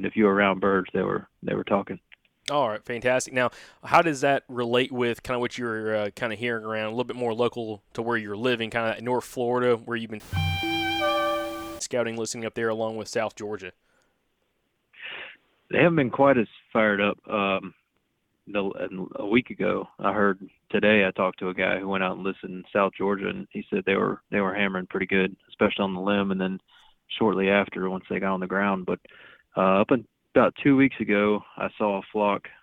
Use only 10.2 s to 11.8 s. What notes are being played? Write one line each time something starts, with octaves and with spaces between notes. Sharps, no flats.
F#2 D#3 G5
E4
D5